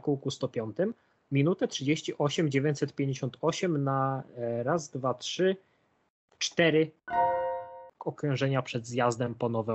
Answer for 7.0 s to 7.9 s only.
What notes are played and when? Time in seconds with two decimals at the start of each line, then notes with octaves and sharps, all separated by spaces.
7.08 F#6
7.10 F5
7.13 A#5
7.16 C5